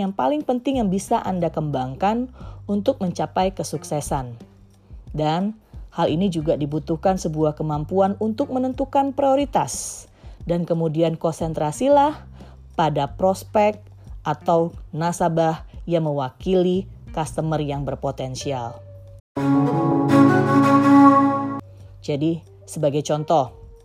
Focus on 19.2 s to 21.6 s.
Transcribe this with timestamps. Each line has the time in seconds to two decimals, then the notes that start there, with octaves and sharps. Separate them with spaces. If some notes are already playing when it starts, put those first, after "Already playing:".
19.37 C#3 C#4
19.55 D3
19.65 B3
19.73 E3 C#4
19.91 C#3
20.09 A2 C#4
20.28 F#4
20.45 C#4
20.62 C#4
20.81 C#4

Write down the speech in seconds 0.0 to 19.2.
yang paling penting yang bisa Anda kembangkan untuk mencapai kesuksesan. Dan hal ini juga dibutuhkan sebuah kemampuan untuk menentukan prioritas dan kemudian konsentrasilah pada prospek atau nasabah yang mewakili customer yang berpotensial.